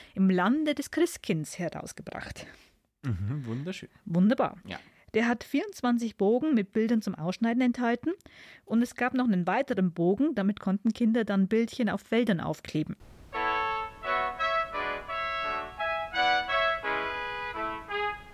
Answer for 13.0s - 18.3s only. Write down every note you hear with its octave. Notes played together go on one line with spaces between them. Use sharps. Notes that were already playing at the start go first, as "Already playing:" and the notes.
B3 E4 A4 C#5
B3 F#4 C#5 E5
C#5 E5
G#3 D4 F#4 B4 D5
C#5 E5
A3 D4 F#4
E5 G#5
B3 E4 D5 F#5
C#5 E5
G#3 C#4 E4 G#4 B4
A3 E4
G#4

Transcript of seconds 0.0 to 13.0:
Im Lande des Christkinds herausgebracht. Mhm, wunderschön. Wunderbar. Ja. Der hat 24 Bogen mit Bildern zum Ausschneiden enthalten und es gab noch einen weiteren Bogen, damit konnten Kinder dann Bildchen auf Feldern aufkleben.